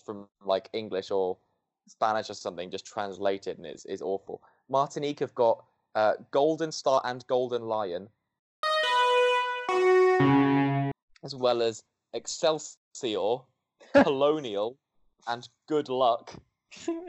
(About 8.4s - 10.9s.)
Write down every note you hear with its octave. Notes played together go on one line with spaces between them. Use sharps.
D#5
B4
F#4
C#3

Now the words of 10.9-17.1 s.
as well as Excelsior, Colonial, and Good Luck.